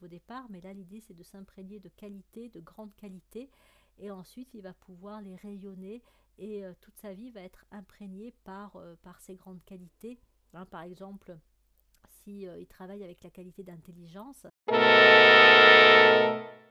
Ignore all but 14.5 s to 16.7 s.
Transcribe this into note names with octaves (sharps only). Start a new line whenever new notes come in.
G#2 B2 A3 A4 A#4 D#5